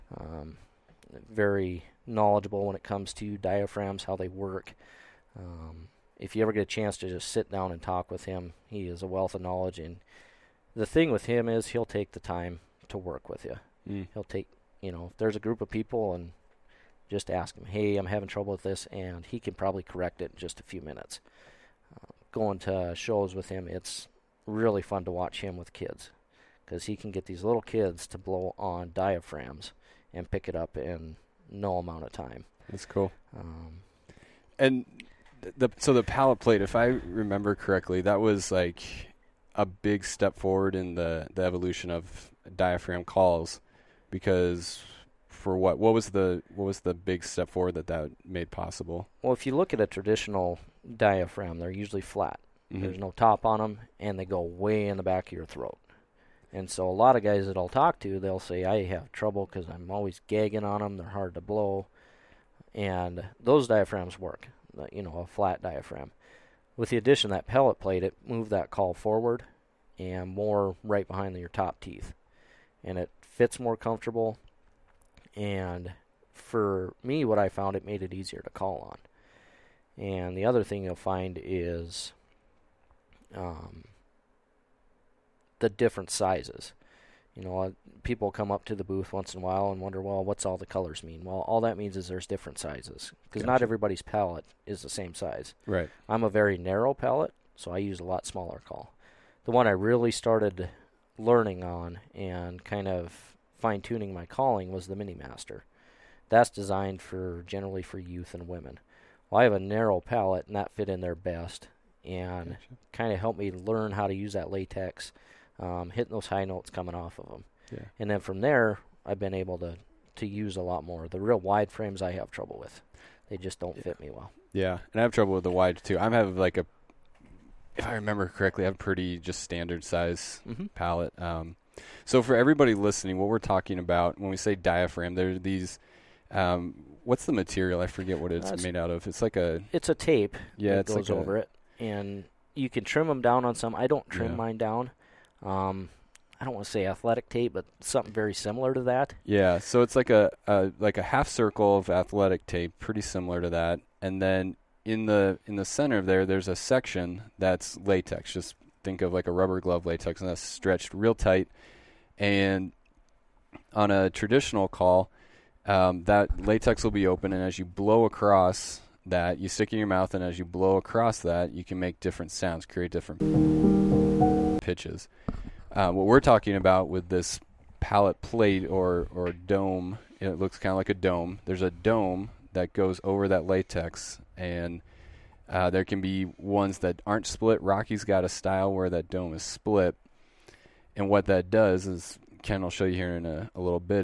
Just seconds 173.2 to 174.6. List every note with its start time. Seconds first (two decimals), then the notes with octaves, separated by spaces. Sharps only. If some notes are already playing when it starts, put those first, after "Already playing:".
Already playing: D#3 G3
173.34 D#2
173.63 G3
173.92 D#2
174.20 D#2 F#5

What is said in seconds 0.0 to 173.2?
Um, very knowledgeable when it comes to diaphragms, how they work. Um, if you ever get a chance to just sit down and talk with him, he is a wealth of knowledge. And the thing with him is he'll take the time to work with you. Mm. He'll take, you know, if there's a group of people and just ask him, hey, I'm having trouble with this, and he can probably correct it in just a few minutes. Uh, going to shows with him, it's really fun to watch him with kids because he can get these little kids to blow on diaphragms and pick it up in no amount of time. That's cool. Um, And the so the Palate Plate, if I remember correctly, that was like a big step forward in the the evolution of diaphragm calls, because for what what was the what was the big step forward that that made possible? well, if you look at a traditional diaphragm, they're usually flat. Mhm. There's no top on them, and they go way in the back of your throat. And so a lot of guys that I'll talk to, they'll say, I have trouble because I'm always gagging on them. They're hard to blow. And those diaphragms work, you know, a flat diaphragm. With the addition of that Palate Plate, it moved that call forward and more right behind your top teeth. And it fits more comfortable. And for me, what I found, it made it easier to call on. And the other thing you'll find is um, the different sizes. You know, uh, people come up to the booth once in a while and wonder, well, what's all the colors mean? Well, all that means is there's different sizes because not everybody's palate is the same size. Right. I'm a very narrow palate, so I use a lot smaller call. The one I really started learning on and kind of fine tuning my calling was the Mini Master. That's designed for generally for youth and women. Well, I have a narrow palate, and that fit in there best, and Gotcha. kind of helped me learn how to use that latex, um, hitting those high notes coming off of them. Yeah. And then from there, I've been able to to use a lot more. The real wide frames I have trouble with; they just don't Yeah. fit me well. Yeah, and I have trouble with the wide too. I have like a, if I remember correctly, I have a pretty just standard size Mm-hmm. palate. Um, so for everybody listening, what we're talking about when we say diaphragm, there are these. Um, what's the material? I forget what it's That's- made out of. It's like a It's a tape. yeah, that it's goes like a- over it, and you can trim them down on some. I don't trim Yeah. mine down. Um, I don't want to say athletic tape, but something very similar to that. Yeah, so it's like a, a like a half circle of athletic tape, pretty similar to that, and then in the in the center of there, there's a section that's latex. Just think of like a rubber glove latex, and that's stretched real tight. And on a traditional call, um, that latex will be open, and as you blow across that, you stick in your mouth, and as you blow across that, you can make different sounds, create different